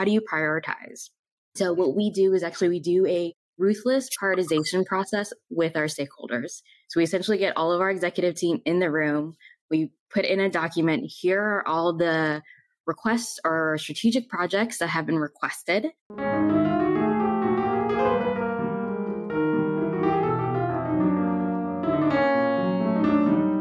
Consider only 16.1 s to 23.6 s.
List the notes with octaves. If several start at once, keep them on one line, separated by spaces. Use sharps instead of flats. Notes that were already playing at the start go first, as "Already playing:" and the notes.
Already playing: G#3
C#4
G#2
D#4
D#3 E4
F4
D#3
F#4
A3 G#4
G#4
F3 G4
A#2 F#4
G4
A#3
G#4
A#3 G#4
C5
B4
G2
B4
A#3 A#4
G3
G#3
F3
D#3 A#4
G3
E3
F#4
E3 G4
G#4
B2 A4
G4
B2
F4
F2 E4
D#4
F#3
D4
A#3
A#3
F#2
D3 E4
D#4
D4
A#3 C#4
A#2
F#3
A3
D#4
F#2 D4
G3 D#4